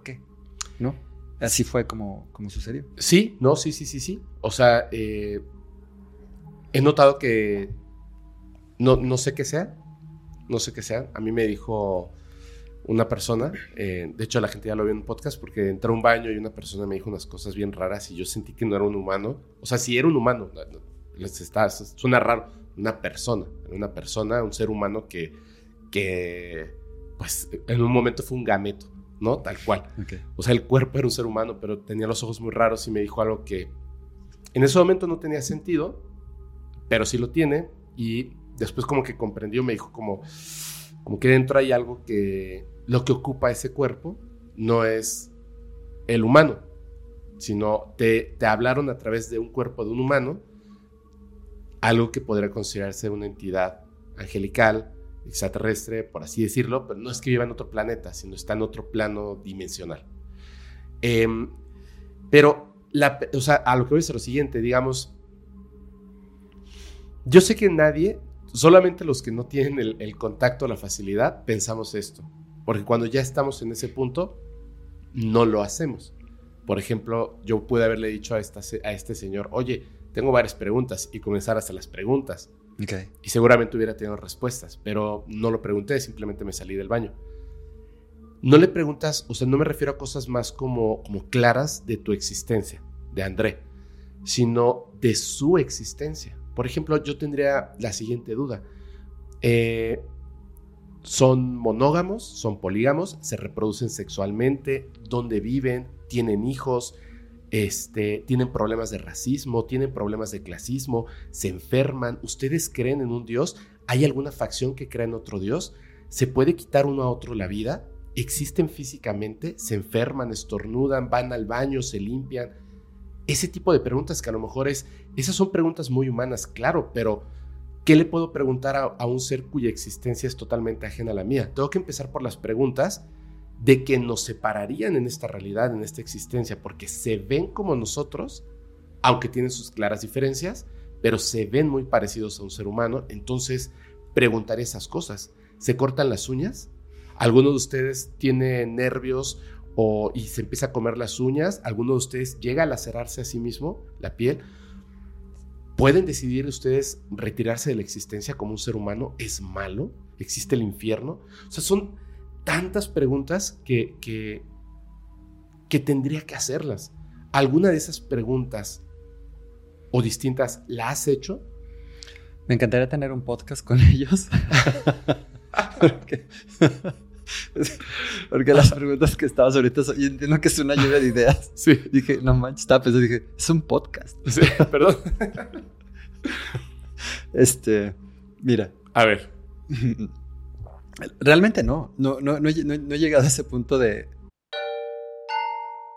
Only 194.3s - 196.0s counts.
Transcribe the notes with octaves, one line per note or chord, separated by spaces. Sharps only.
A#4 D5 G5 F#6
A5 A#5 F#6 C7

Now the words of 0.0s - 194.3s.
qué, ¿no? Así fue como, como sucedió. Sí, no, sí, sí, sí, sí. O sea, eh, he notado que no, no sé qué sea, no sé qué sea. A mí me dijo una persona, eh, de hecho la gente ya lo vio en un podcast porque entré a un baño y una persona me dijo unas cosas bien raras y yo sentí que no era un humano. O sea, si era un humano, les está, suena raro, una persona, una persona, un ser humano que, que pues en un momento fue un gameto, ¿no? Tal cual. O sea, el cuerpo era un ser humano, pero tenía los ojos muy raros y me dijo algo que en ese momento no tenía sentido, pero sí lo tiene y después como que comprendió, me dijo como, como que dentro hay algo que lo que ocupa ese cuerpo no es el humano, sino te, te hablaron a través de un cuerpo de un humano, algo que podría considerarse una entidad angelical, extraterrestre, por así decirlo, pero no es que viva en otro planeta, sino está en otro plano dimensional. Em, pero, o sea, a lo que voy a lo siguiente, digamos, yo sé que nadie, solamente los que no tienen el contacto, la facilidad, pensamos esto, porque cuando ya estamos en ese punto, no lo hacemos. Por ejemplo, yo pude haberle dicho a, esta, a este señor, oye, tengo varias preguntas y comenzar a hacer las preguntas. Y seguramente hubiera tenido respuestas, pero no lo pregunté, simplemente me salí del baño. No le preguntas, o sea, no me refiero a cosas más como, como claras de tu existencia, de André, sino de su existencia. Por ejemplo, yo tendría la siguiente duda. Eh, ¿Son monógamos? ¿Son polígamos? ¿Se reproducen sexualmente? ¿Dónde viven? ¿Tienen hijos? este, tienen problemas de racismo, tienen problemas de clasismo, se enferman. ¿Ustedes creen en un Dios? ¿Hay alguna facción que cree en otro Dios? ¿Se puede quitar uno a otro la vida? ¿Existen físicamente? ¿Se enferman, estornudan, van al baño, se limpian? Ese tipo de preguntas que a lo mejor es, esas son preguntas muy humanas, claro, pero ¿qué le puedo preguntar a, un ser cuya existencia es totalmente ajena a la mía? Tengo que empezar por las preguntas de que nos separarían en esta realidad, en esta existencia, porque se ven como nosotros, aunque tienen sus claras diferencias, pero se ven muy parecidos a un ser humano, entonces preguntar esas cosas. ¿Se cortan las uñas? ¿Alguno de ustedes tiene nervios o, y se empieza a comer las uñas? ¿Alguno de ustedes llega a lacerarse a sí mismo la piel? ¿Pueden decidir ustedes retirarse de la existencia como un ser humano? ¿Es malo? ¿Existe el infierno? O sea, son tantas preguntas que, que, que tendría que hacerlas. ¿Alguna de esas preguntas o distintas la has hecho? Me encantaría tener un podcast con ellos. porque, las preguntas que estabas ahorita, yo entiendo que es una lluvia de ideas. Sí. Dije, no manches, estaba pensando, dije, es un podcast. Sí, perdón. este, mira. A ver. Realmente no. No, no, no, he llegado a ese punto de